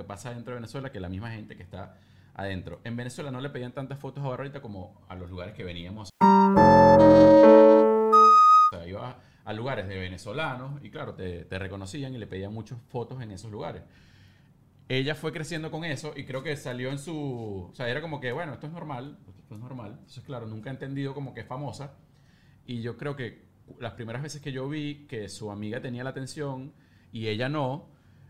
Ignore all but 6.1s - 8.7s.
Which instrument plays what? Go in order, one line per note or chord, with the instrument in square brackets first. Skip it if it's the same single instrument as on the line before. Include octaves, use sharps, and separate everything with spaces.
[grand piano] G3 [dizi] A#5
[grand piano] F1 [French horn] C#5 [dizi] A5
[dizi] D#4
[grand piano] A3
[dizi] D#6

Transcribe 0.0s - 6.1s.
pasa dentro de Venezuela que la misma gente que está adentro. En Venezuela no le pedían tantas fotos a Barbarita como a los lugares que veníamos.